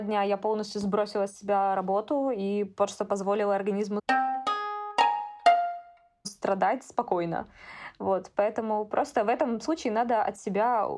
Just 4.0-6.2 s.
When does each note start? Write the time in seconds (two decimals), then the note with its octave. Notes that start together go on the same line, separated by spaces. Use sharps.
4.09 C4
4.47 G#4
4.98 G#5 A#5
5.46 F5